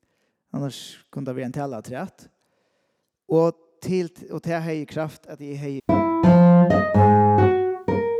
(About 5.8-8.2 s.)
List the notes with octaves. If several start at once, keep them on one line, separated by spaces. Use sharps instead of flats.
E4
F3
D#5
G#2
F#4
A#4